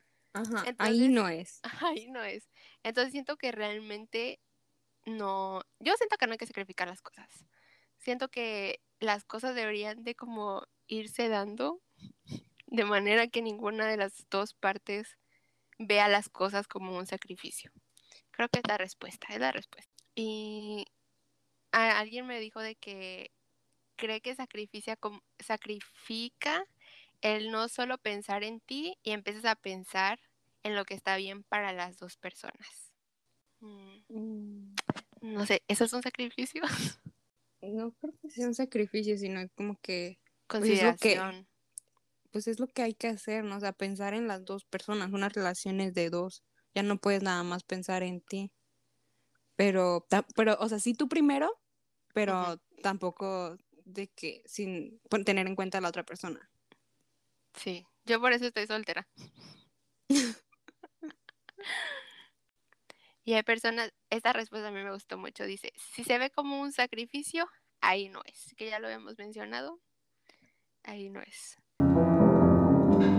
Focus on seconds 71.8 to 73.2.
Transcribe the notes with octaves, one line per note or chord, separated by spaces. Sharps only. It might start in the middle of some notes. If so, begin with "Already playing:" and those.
Already playing: F2 C#3
E3
F1
F2
C#3
G2